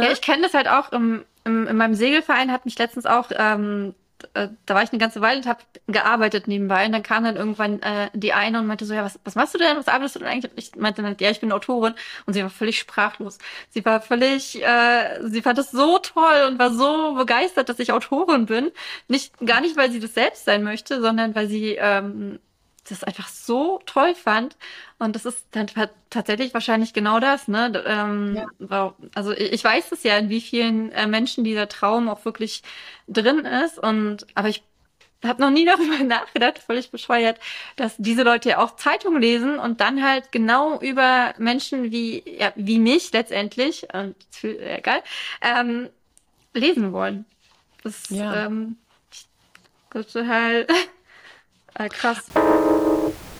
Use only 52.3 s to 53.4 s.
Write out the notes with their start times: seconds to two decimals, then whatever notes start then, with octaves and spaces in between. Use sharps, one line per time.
52.36 D#4 E4 G#4 A4 C5 D5